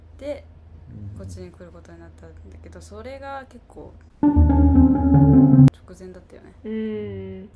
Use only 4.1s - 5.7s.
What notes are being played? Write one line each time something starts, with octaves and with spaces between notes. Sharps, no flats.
D4
D#2
C#4
D#2 C4
C#4
D3 C#4
C4
C#3 C4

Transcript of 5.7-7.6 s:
直前だったよね。うん。